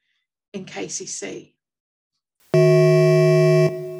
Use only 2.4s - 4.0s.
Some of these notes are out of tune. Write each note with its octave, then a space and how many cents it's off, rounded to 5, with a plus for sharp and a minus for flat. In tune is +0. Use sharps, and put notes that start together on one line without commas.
D#3 +0 F#4 -20 E5 -40